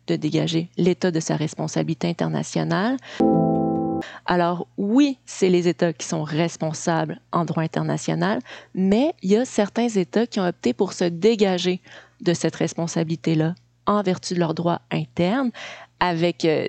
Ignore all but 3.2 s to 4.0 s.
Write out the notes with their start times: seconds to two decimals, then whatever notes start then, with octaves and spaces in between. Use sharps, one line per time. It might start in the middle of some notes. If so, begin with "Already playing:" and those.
Already playing: E3 A3 C4 E4
3.32 E3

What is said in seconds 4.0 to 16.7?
Alors oui, c'est les États qui sont responsables en droit international, mais il y a certains États qui ont opté pour se dégager de cette responsabilité-là en vertu de leurs droits internes, avec euh,